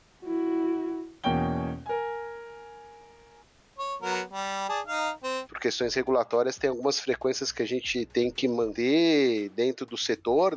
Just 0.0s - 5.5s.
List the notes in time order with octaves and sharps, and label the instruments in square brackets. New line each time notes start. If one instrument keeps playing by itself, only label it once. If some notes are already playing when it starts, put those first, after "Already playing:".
[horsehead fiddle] E4 F#4
[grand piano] E2 B2 A#3 C#4 G5 G7
A#4 G#5
[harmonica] C#5
F#3 B3 A#4
G3
G#4 D5 A5
D#4 F5
C4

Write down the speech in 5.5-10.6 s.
Por questões regulatórias, tem algumas frequências que a gente tem que manter dentro do setor,